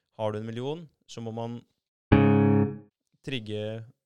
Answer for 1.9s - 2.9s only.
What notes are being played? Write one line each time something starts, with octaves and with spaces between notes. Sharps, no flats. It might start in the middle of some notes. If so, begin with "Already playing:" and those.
G#2 C#3